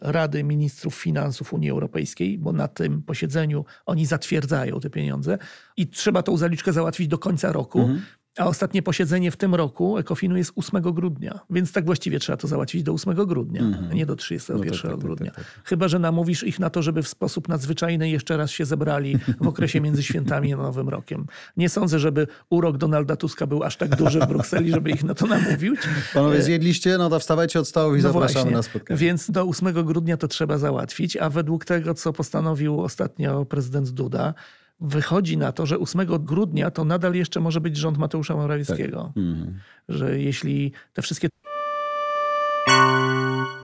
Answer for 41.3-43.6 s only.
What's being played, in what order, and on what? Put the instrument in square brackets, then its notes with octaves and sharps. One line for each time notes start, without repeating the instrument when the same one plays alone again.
[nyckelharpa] D5
[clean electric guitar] C3 [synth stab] C#6 F#6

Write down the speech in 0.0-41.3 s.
Rady Ministrów Finansów Unii Europejskiej, bo na tym posiedzeniu oni zatwierdzają te pieniądze i trzeba tą zaliczkę załatwić do końca roku. Mhm. A ostatnie posiedzenie w tym roku Ekofinu jest 8 grudnia, więc tak właściwie trzeba to załatwić do 8 grudnia, mm. nie do 31 no tak, tak, tak, grudnia. Tak, tak, Chyba, że namówisz ich na to, żeby w sposób nadzwyczajny jeszcze raz się zebrali w okresie między świętami a Nowym Rokiem. Nie sądzę, żeby urok Donalda Tuska był aż tak duży w Brukseli, żeby ich na to namówić. Panowie e, zjedliście, no to wstawajcie od stołu i no zapraszamy właśnie. na spotkanie. Więc do 8 grudnia to trzeba załatwić, a według tego, co postanowił ostatnio prezydent Duda, wychodzi na to, że 8 grudnia to nadal jeszcze może być rząd Mateusza Morawieckiego. Tak. Mhm. Że jeśli te wszystkie